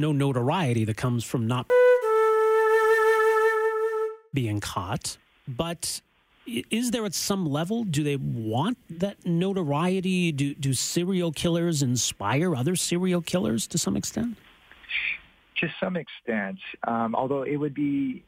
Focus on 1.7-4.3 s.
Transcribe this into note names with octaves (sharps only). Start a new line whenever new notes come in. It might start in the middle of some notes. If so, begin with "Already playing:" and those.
Already playing: B4
A4